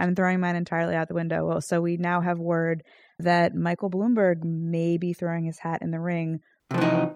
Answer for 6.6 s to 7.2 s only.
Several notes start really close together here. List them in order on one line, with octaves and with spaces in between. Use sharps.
C3 F3 E3 D#4